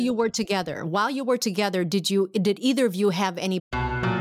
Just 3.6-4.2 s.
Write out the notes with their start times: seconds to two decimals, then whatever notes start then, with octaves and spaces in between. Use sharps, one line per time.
3.73 C2 B2
4.03 A#2 F#3